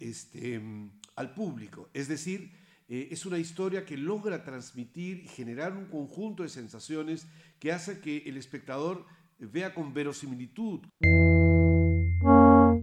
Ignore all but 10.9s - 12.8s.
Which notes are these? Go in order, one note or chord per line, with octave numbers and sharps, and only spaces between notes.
F2 E3 C7
A#3 C#4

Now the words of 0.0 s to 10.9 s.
este, al público. Es decir, eh, es una historia que logra transmitir y generar un conjunto de sensaciones que hace que el espectador vea con verosimilitud,